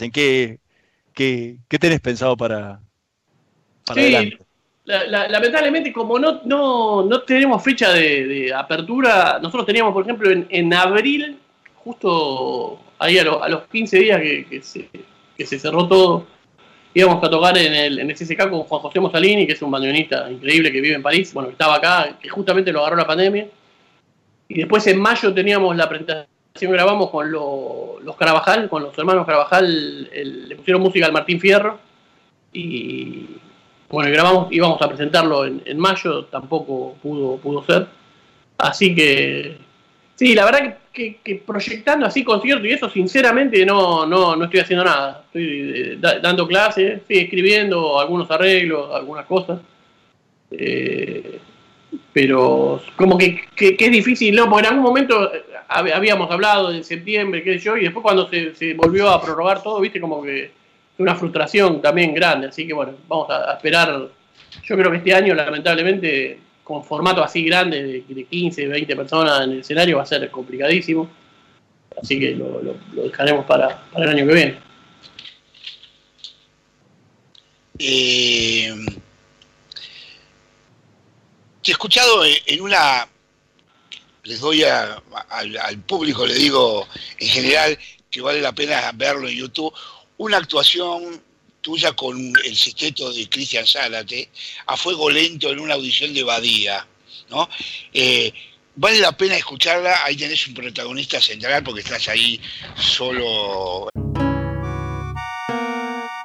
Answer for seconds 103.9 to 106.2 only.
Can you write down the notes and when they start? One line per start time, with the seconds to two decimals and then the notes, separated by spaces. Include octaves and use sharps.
103.96 D2 G#2 C#3
104.15 E3 C#4
104.63 F#4 D6
105.16 F#5 A#5 D6
105.49 A#3 B3